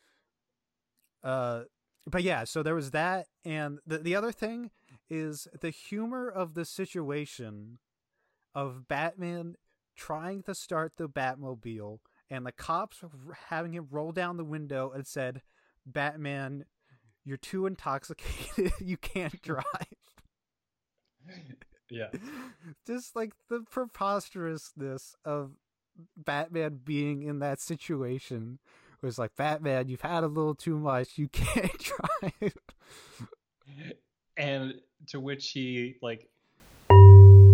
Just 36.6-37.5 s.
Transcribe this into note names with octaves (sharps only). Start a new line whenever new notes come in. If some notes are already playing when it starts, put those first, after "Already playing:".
G2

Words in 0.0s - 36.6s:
uh, but yeah. So there was that, and the the other thing is the humor of the situation of Batman trying to start the Batmobile, and the cops having him roll down the window and said, "Batman, you're too intoxicated. you can't drive." yeah. Just like the preposterousness of Batman being in that situation was like, Batman, you've had a little too much. You can't drive. and to which he like